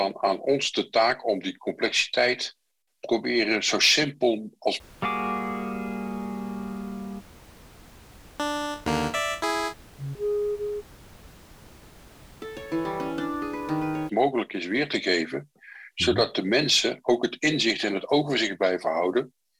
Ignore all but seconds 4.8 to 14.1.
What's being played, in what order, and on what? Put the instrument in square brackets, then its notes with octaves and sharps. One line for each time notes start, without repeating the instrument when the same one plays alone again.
[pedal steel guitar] G3 A#3 F#4 G#4 D6
[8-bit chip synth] D4
D#2 D3 A#3
D5 E5
E4 G#4
[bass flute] C#3
G#4
G#4
[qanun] A4
C#5
E3
G3
C#4
D4
G#4
B4
D#3
B4
C#5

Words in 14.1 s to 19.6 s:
mogelijk is weer te geven, zodat de mensen ook het inzicht en het overzicht blijven houden